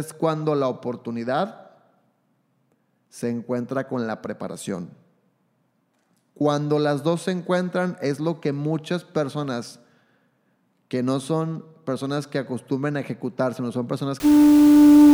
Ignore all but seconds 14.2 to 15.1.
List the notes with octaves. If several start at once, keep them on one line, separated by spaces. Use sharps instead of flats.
D4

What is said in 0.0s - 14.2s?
es cuando la oportunidad se encuentra con la preparación. Cuando las dos se encuentran es lo que muchas personas que no son personas que acostumbran a ejecutar, sino son personas